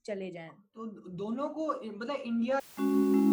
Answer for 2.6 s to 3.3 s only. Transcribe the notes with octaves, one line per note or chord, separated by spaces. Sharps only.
G#3 C#4 F#4
G#3 C#4 E4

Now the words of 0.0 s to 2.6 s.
चले जाएँ। तो दोनों को मतलब इंडिया